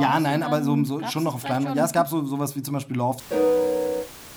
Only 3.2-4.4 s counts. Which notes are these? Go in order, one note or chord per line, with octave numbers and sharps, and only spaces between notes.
F#2 B3 D#4 A#4 B4 C#5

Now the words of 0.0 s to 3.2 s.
Ja, nein, aber so, so schon noch auf kleinen. Ja, es gab so sowas wie zum Beispiel Love